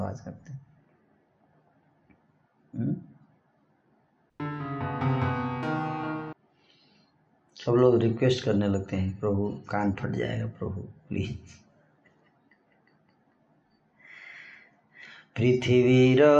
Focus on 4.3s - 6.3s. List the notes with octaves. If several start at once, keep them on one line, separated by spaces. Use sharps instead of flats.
D3
C#3
B2
C3
B2
D#3
D#3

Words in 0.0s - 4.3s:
आवाज़ करते हैं। हम्म?